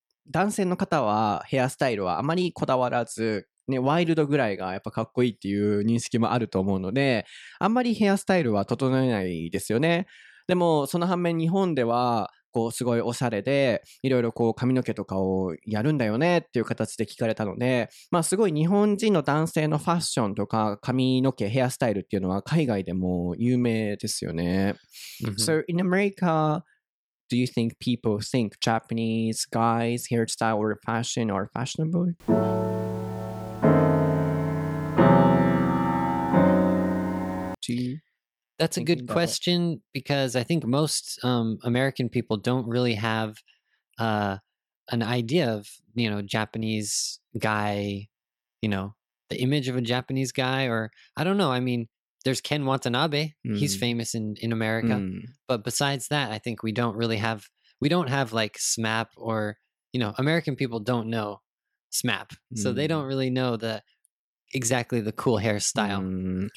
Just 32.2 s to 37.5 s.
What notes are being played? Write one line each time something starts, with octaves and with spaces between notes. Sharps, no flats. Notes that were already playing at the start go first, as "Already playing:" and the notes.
A2 F#3 A3
F#2 D#3 A3 C4 D#4
E2 C3 F#3 C4
F#2 F#3 C4 D#4